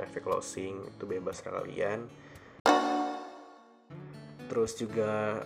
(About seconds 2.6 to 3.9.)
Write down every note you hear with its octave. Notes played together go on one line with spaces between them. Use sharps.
A#3 D4 F#4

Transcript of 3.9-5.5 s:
Terus juga